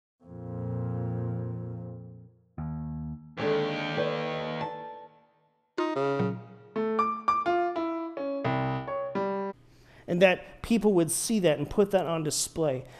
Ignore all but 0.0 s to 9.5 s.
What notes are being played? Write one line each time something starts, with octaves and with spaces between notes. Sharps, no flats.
F2 A#2
D#2
D#2 D3 G#3 C4 G4
B4 D5 G5
A5
D#4 F4
C#3
A#2 F#3
A3
D6
D6
F4
E4
C#4
C2
C#5
G3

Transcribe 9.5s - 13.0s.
And that people would see that and put that on display.